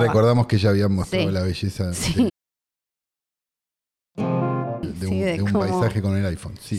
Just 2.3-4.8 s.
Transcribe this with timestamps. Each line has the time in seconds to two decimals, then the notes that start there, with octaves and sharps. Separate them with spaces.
4.18 C3 D#3 F3 G#3
4.41 F4
4.66 A#2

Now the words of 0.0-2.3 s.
recordamos que ya había mostrado Sí. la belleza de- Sí,